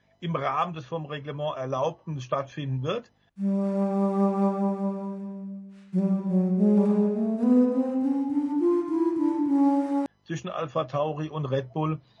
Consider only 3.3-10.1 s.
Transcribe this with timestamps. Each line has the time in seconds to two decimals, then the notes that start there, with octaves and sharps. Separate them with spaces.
3.38 G3
5.93 F#3
5.99 G3
6.28 F#3
6.57 G#3
6.77 G3
6.86 G#3
7.14 A3
7.38 A#3
7.43 B3
7.73 C4
8.02 C#4
8.31 D4
8.60 F4
8.89 E4
9.18 D4
9.47 C#4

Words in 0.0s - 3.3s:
im Rahmen des vom Reglement Erlaubten stattfinden wird